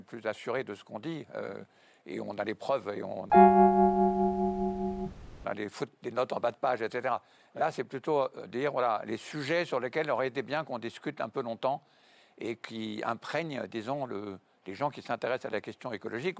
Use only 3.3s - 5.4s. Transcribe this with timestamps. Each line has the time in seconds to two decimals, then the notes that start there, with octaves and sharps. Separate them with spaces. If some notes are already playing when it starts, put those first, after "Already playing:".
3.32 G3 F#4 F5 G#5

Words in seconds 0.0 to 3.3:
plus assuré de ce qu'on dit et on a les preuves et on